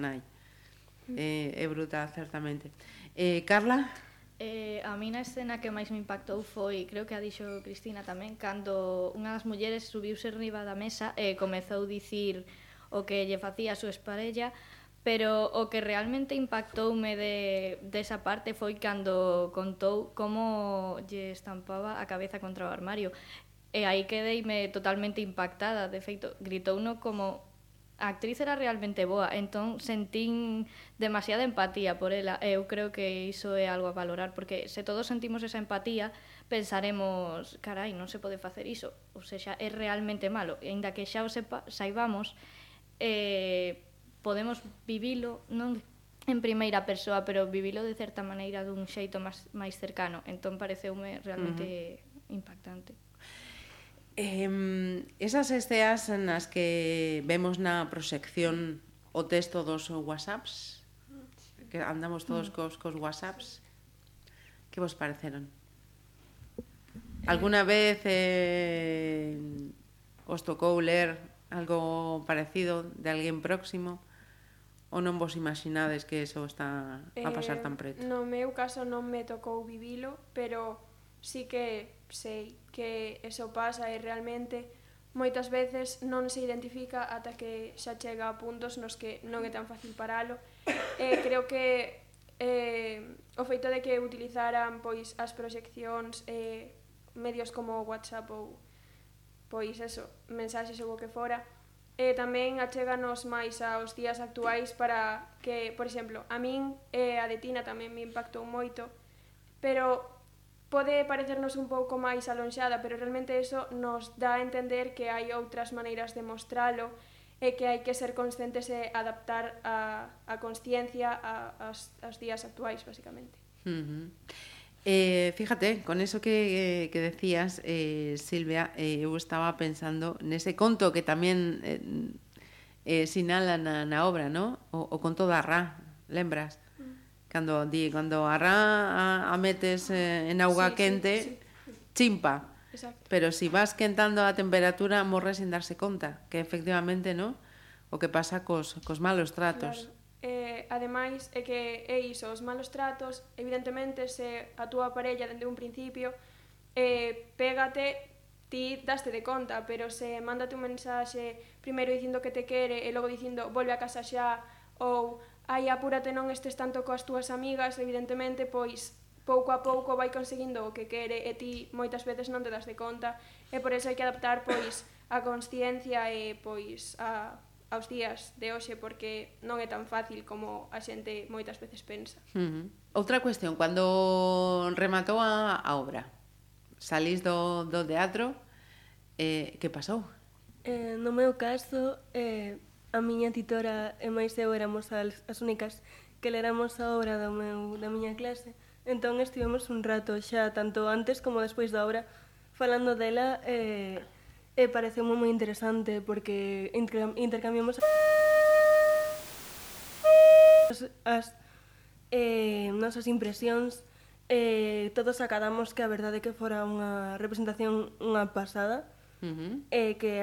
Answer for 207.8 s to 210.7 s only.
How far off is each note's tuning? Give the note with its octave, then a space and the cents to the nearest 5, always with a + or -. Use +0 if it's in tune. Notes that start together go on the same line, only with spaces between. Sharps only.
D#5 -20
D#5 +20